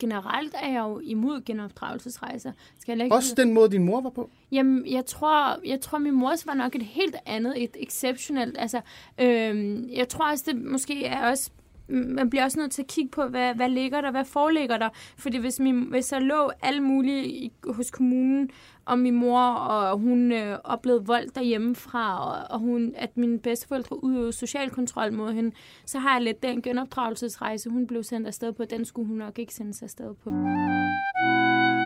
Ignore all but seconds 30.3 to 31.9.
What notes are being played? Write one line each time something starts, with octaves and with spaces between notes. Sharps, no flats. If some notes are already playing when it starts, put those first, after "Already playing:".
Already playing: G2 F#3 B3 D4
G5
A5
G5
B2 A3 C4 E4 F#5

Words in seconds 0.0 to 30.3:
generelt er jeg jo imod genopdragelsesrejser. Skal jeg en. ikke Også den måde, din mor var på. Jamen, jeg tror, jeg tror, min mors var nok et helt andet, et exceptionelt. Altså, øhm, jeg tror også, det måske er også man bliver også nødt til at kigge på, hvad, hvad ligger der, hvad foreligger der. Fordi hvis, min, hvis der lå alle mulige i, hos kommunen om min mor, og hun øh, oplevede vold derhjemmefra, og, og hun, at mine bedsteforældre udøvede social kontrol mod hende, så har jeg lidt den genopdragelsesrejse, hun blev sendt afsted på, den skulle hun nok ikke sendes afsted på.